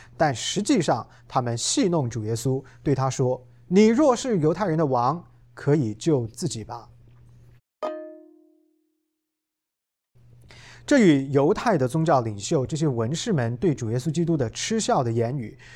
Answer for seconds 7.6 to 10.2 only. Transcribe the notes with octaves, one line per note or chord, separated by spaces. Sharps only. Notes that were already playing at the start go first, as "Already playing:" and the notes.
D#4 F4 D#5